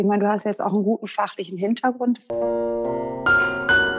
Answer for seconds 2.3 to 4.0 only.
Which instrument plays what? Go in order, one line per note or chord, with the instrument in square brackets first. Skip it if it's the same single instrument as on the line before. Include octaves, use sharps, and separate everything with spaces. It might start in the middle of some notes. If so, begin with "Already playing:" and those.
Already playing: [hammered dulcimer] A#2
A#3
C3
[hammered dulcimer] F#3 [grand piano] F6
[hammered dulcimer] F#3 [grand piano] F#6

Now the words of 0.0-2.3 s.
ich meine, du hast jetzt auch einen guten fachlichen Hintergrund. Das